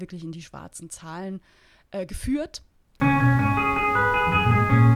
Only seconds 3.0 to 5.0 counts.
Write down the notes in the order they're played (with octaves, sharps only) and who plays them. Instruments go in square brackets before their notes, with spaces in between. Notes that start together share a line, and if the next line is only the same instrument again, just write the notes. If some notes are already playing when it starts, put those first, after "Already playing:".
[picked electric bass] C#3 [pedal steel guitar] C#4
[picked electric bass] B2 [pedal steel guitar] C#4
[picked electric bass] G#2 [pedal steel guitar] C#4
[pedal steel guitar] G#4
G#4
B4
G#4
[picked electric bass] E2
[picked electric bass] F#2 [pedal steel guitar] G#4
[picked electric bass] A#2
[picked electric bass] G#2 [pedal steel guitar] G#4
[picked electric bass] A#2 [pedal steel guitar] C#4